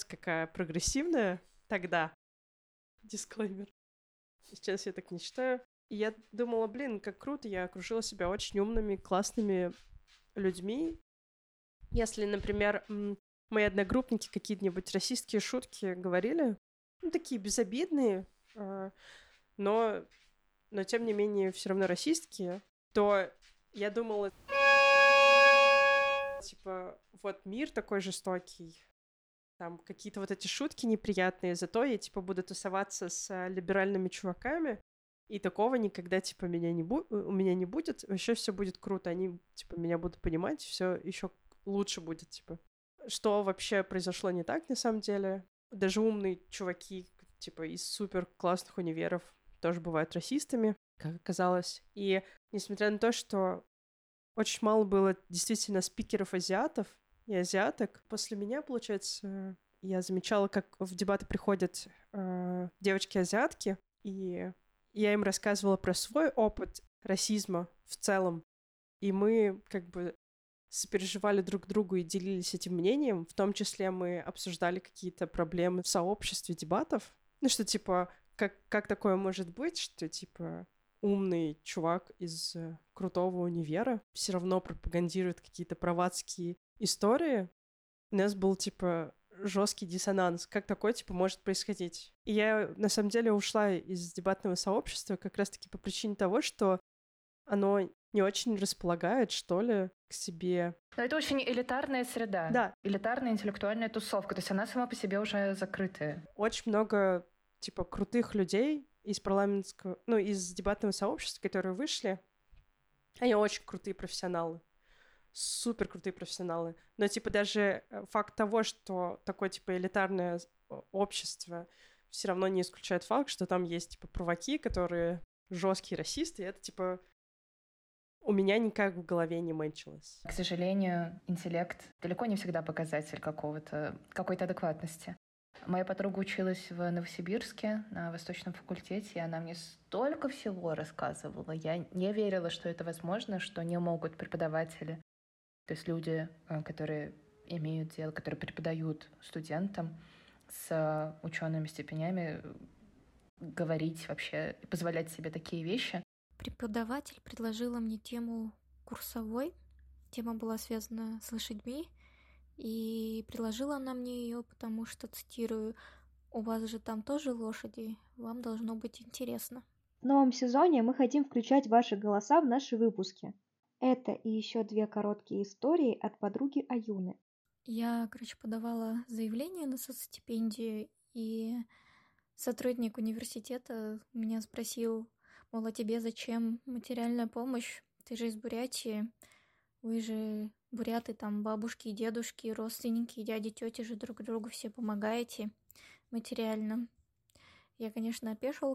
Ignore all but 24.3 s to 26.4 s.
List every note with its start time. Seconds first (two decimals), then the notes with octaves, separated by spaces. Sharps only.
24.52 C#5 G#5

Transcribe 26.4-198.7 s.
типа, вот мир такой жестокий, там какие-то вот эти шутки неприятные, зато я, типа, буду тусоваться с либеральными чуваками, и такого никогда, типа, меня не бу- у меня не будет, вообще все будет круто, они, типа, меня будут понимать, все еще лучше будет, типа. Что вообще произошло не так, на самом деле? Даже умные чуваки, типа, из супер классных универов тоже бывают расистами, как оказалось. И несмотря на то, что очень мало было действительно спикеров-азиатов, и азиаток. После меня, получается, я замечала, как в дебаты приходят э, девочки-азиатки, и я им рассказывала про свой опыт расизма в целом. И мы как бы сопереживали друг другу и делились этим мнением. В том числе мы обсуждали какие-то проблемы в сообществе дебатов. Ну, что, типа, как, как такое может быть, что, типа, умный чувак из э, крутого универа все равно пропагандирует какие-то правацкие истории, у нас был, типа, жесткий диссонанс. Как такое, типа, может происходить? И я, на самом деле, ушла из дебатного сообщества как раз-таки по причине того, что оно не очень располагает, что ли, к себе. Но это очень элитарная среда. Да. Элитарная интеллектуальная тусовка. То есть она сама по себе уже закрытая. Очень много, типа, крутых людей из парламентского, ну, из дебатного сообщества, которые вышли. Они очень крутые профессионалы супер крутые профессионалы. Но, типа, даже э, факт того, что такое, типа, элитарное общество все равно не исключает факт, что там есть, типа, провоки, которые жесткие расисты, и это, типа, у меня никак в голове не мэнчилось. К сожалению, интеллект далеко не всегда показатель какого-то, какой-то адекватности. Моя подруга училась в Новосибирске на Восточном факультете, и она мне столько всего рассказывала. Я не верила, что это возможно, что не могут преподаватели то есть люди, э, которые имеют дело, которые преподают студентам с учеными степенями, говорить вообще, позволять себе такие вещи. преподаватель предложила мне тему курсовой. Тема была связана с лошадьми, и предложила она мне ее, потому что, цитирую, «У вас же там тоже лошади, вам должно быть интересно». В новом сезоне мы хотим включать ваши голоса в наши выпуски. Это и еще две короткие истории от подруги Аюны. Я, короче, подавала заявление на соцстипендию, и сотрудник университета меня спросил, мол, а тебе зачем материальная помощь? Ты же из Бурятии, вы же буряты, там бабушки дедушки, родственники, дяди, тети же друг другу все помогаете материально. Я, конечно, опешила,